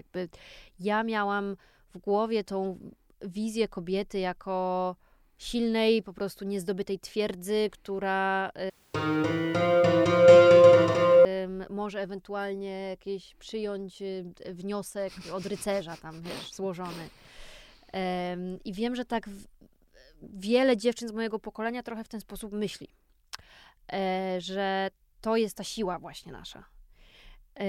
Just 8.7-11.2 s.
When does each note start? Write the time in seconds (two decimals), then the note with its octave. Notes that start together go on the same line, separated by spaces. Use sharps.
8.94 D#3
9.24 E3
9.55 F3
9.84 E3
10.06 F3
10.28 F3
10.51 F3
10.64 F3
10.73 E3
10.88 E3
10.95 F3